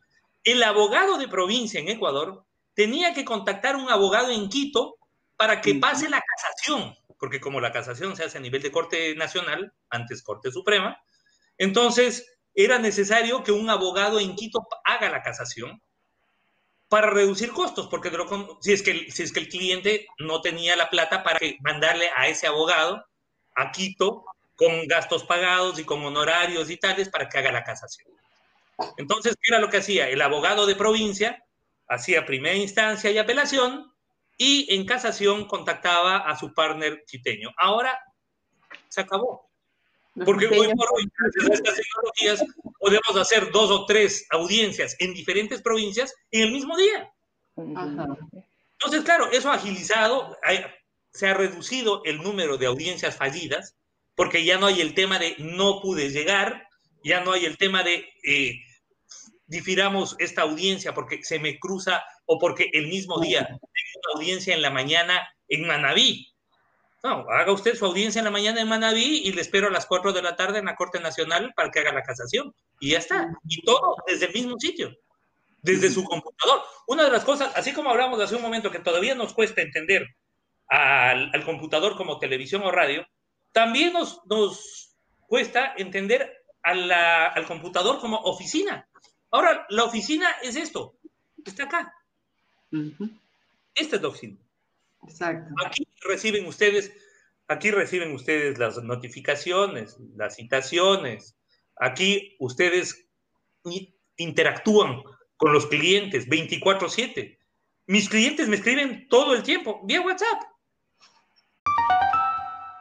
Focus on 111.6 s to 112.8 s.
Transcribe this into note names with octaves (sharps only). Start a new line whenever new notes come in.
D6
A#5
F#5
G5
E6